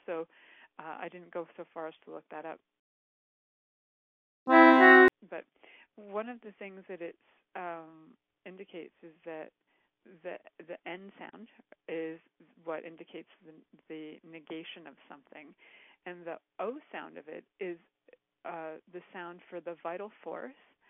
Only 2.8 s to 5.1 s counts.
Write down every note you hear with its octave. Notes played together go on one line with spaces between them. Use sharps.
C4 E4
F#4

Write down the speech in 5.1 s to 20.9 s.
But one of the things that it um, indicates is that the the N sound is what indicates the, the negation of something, and the O sound of it is uh, the sound for the vital force